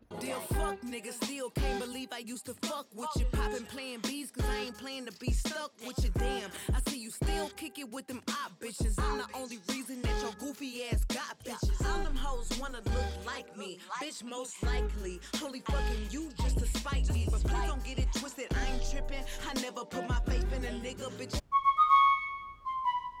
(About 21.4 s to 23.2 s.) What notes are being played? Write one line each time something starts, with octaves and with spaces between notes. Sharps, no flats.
C#6
C#6
D#6
C#6
C6
B5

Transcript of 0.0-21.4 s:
Deal fuck nigga, still can't believe I used to fuck with you. Poppin' playing B's cause I ain't playing to be stuck with you. Damn, I see you still kick it with them op bitches. I'm the only reason that your goofy ass got bitches. All them hoes wanna look like me. Bitch, most likely. Only fucking you just to spite me. But please don't get it twisted, I ain't trippin'. I never put my faith in a nigga, bitch.